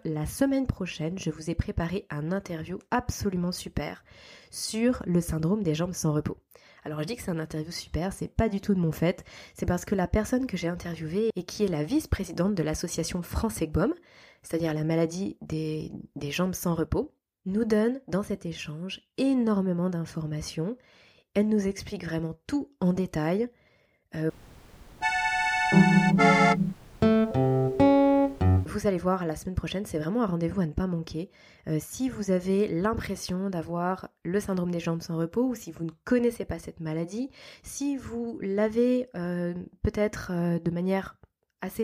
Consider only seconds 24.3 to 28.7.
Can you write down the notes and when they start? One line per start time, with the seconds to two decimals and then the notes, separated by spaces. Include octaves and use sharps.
25.02 F#5 A5
25.72 E3 F#3 G3
26.18 C#4 A4 F5
27.02 A3
27.34 C3
27.80 C#4
28.41 F#2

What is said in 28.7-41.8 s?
vous allez voir la semaine prochaine, c'est vraiment un rendez-vous à ne pas manquer. Euh, si vous avez l'impression d'avoir le syndrome des jambes sans repos ou si vous ne connaissez pas cette maladie, si vous l'avez euh, peut-être de manière assez